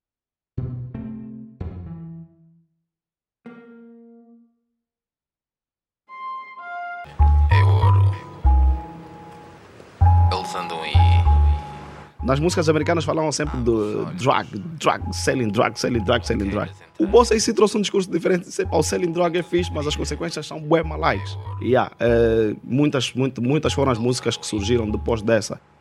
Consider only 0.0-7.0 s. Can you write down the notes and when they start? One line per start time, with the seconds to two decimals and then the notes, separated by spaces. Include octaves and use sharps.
0.57 B2
0.94 C3 A3 C4
1.60 F2
1.86 E3
3.46 A#3
6.10 C6
6.60 F5